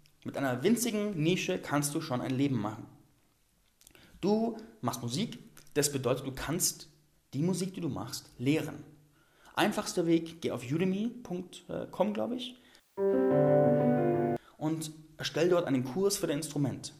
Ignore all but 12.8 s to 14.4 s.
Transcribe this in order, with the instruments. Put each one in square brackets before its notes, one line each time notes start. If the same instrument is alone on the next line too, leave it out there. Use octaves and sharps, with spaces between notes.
[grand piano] G3
C4
D3
D3
B2
B3
F4
B2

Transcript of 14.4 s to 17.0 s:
und erstell dort einen Kurs für dein Instrument.